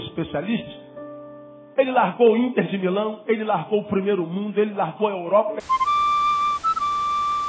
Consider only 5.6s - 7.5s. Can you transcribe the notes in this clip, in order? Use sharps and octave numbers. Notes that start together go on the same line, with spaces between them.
C6
C6
D6
E6
E6
D6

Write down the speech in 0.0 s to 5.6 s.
especialistas, ele largou o Inter de Milão, ele largou o primeiro mundo, ele largou a Europa,